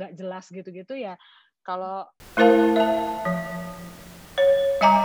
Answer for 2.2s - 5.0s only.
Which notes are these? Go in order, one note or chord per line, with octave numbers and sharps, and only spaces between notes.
A3 E4 A#4 C5 F5 A5
E5 A5
F3
C#5
G3 D#5 G#5 A#5 D6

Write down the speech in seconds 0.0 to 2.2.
nggak jelas gitu-gitu ya. Kalau